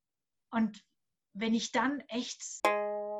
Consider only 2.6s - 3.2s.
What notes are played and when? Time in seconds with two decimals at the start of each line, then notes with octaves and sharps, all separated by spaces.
2.65 G#3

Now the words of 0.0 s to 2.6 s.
Und wenn ich dann echt